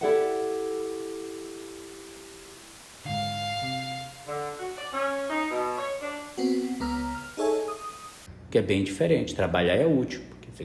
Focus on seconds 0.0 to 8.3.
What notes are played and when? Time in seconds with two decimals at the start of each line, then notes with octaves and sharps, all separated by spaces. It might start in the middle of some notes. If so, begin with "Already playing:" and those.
0.01 E4 G4 A4 D5 E5 F#5
3.05 G#2 D3 F5
3.62 C3
4.27 D3
4.59 F#4
4.77 D5
4.92 C#4
5.29 D#4
5.51 B2
5.77 C#5
6.00 D4
6.38 B3 C4 F#4
6.80 C#2 B3 A#5 F6
7.15 F6
7.37 D#4 G#4 A4 C#5 E5 G#5
7.68 D#6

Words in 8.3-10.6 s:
que é bem diferente. Trabalhar é útil, porque você